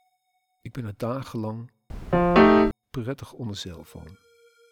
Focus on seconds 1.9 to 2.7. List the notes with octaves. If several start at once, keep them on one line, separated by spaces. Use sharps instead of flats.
F3
A3 D#4 G4